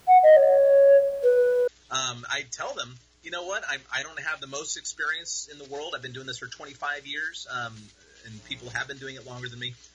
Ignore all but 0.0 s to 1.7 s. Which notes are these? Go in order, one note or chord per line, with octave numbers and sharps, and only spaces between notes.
F#5
D#5
C#5
B4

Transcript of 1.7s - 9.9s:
um, I tell them, you know what? I'm, I don't have the most experience in the world. I've been doing this for 25 years, um, and people have been doing it longer than me.